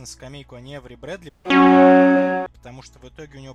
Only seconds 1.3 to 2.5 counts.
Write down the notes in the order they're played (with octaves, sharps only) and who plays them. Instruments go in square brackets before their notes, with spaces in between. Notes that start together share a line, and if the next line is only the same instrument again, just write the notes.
[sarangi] F#3 [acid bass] C#4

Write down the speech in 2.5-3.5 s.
потому что в итоге у него